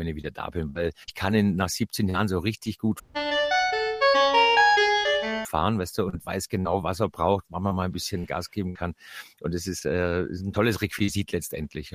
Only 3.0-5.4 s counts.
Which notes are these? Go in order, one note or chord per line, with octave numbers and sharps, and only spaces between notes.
D4
D5
F#5
A4
C#5
C#4
A#4
G#5
G#4
D5
A3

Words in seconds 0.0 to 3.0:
wenn ich wieder da bin, weil ich kann ihn nach 17 Jahren so richtig gut